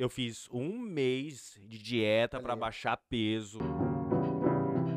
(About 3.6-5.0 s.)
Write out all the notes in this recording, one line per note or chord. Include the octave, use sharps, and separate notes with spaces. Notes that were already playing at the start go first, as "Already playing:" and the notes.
Already playing: D#2 C#3 F#3 A#3
D#2 C#3 F#3 A#3
C#3 E3 G3 B3
C#3 E3 G3 B3
C3 E3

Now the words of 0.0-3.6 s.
Eu fiz um mês de dieta pra Ali. baixar peso.